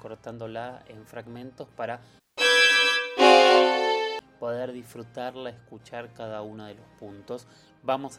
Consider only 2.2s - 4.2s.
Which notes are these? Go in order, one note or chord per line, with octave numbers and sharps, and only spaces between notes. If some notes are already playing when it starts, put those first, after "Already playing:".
B4 D6 E6 G6 G#6
C4 F#4 G#4 D5 F5
A4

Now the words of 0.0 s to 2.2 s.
cortándola en fragmentos para